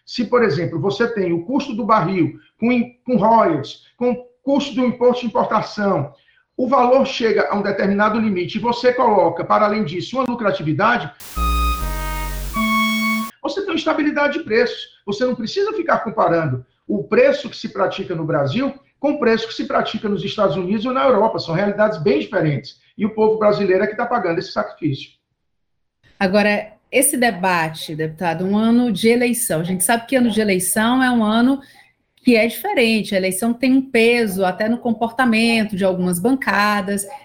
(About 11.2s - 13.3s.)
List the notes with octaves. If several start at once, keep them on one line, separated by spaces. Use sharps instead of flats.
A#1 D#6
F#1 D#4
A3 C#6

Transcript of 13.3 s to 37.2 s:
você tem estabilidade de preços. Você não precisa ficar comparando o preço que se pratica no Brasil com o preço que se pratica nos Estados Unidos ou na Europa. São realidades bem diferentes e o povo brasileiro é que está pagando esse sacrifício. Agora, esse debate, deputado, um ano de eleição. A gente sabe que ano de eleição é um ano que é diferente. A eleição tem um peso até no comportamento de algumas bancadas.